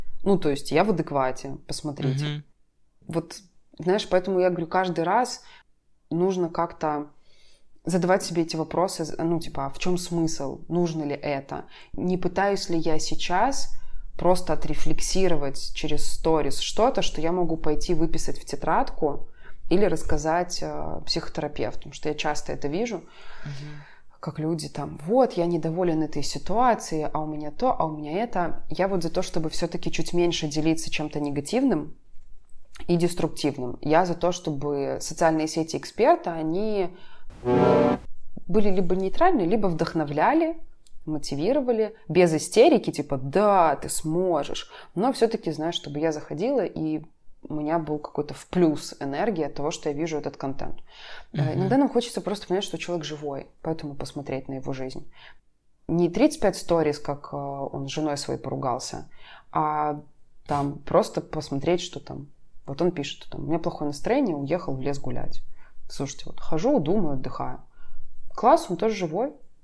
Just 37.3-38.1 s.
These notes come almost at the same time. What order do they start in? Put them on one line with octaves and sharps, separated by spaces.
B2 F#2 D3 G3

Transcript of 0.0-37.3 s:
Ну, то есть я в адеквате, посмотрите. Mm-hmm. Вот, знаешь, поэтому я говорю, каждый раз нужно как-то задавать себе эти вопросы, ну, типа, а в чем смысл, нужно ли это? Не пытаюсь ли я сейчас просто отрефлексировать через сторис что-то, что я могу пойти выписать в тетрадку, или рассказать э, психотерапевту, потому что я часто это вижу, угу. как люди там, вот, я недоволен этой ситуацией, а у меня то, а у меня это. Я вот за то, чтобы все-таки чуть меньше делиться чем-то негативным и деструктивным. Я за то, чтобы социальные сети эксперта, они